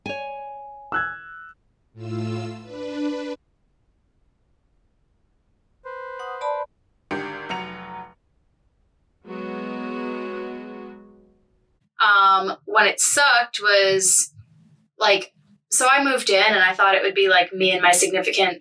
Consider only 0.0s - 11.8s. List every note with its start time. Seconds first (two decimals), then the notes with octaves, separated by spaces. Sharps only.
0.06 C#5 G#5
0.92 E6 F#6 G#6
1.93 A2 F4 E6
2.61 D4 B4
5.85 B4 C5
6.19 F#5 D#6
6.41 D5 A5 B5
7.11 G#1 D3 G4 C#7
7.49 F1 F#3 C#7 F7
9.25 F#3 G#3 B3 F#4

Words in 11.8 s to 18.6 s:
Um, when it sucked was like, so I moved in and I thought it would be like me and my significant